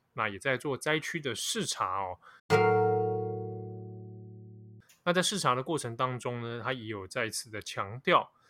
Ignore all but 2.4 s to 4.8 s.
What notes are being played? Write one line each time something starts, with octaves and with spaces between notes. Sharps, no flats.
A2 F#3 A#4 F5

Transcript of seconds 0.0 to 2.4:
那也在做灾区的视察哦。